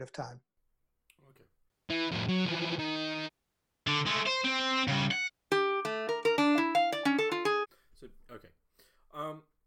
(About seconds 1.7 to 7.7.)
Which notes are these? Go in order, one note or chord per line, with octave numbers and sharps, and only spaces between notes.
E3
F2 A2
F#3
E3 F3
D#3
D3
G#3 A3
C5
C4
C#3 G3
F#5
G4
A3
A#4
A#4
D4
E4
F5
D5
C#4
A4
F4
G#4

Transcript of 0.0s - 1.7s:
of time. Okay.